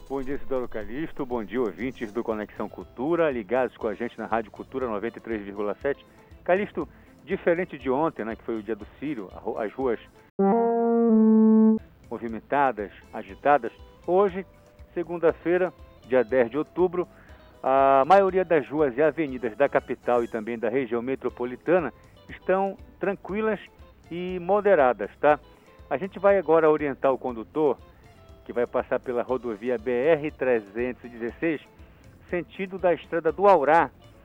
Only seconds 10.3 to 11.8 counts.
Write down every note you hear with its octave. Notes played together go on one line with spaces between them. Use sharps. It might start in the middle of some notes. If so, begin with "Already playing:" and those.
G3
A#3
A3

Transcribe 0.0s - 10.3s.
Bom dia, Cidoro Calixto. Bom dia, ouvintes do Conexão Cultura, ligados com a gente na Rádio Cultura 93,7. Calixto, Diferente de ontem, né, que foi o dia do Sírio, as ruas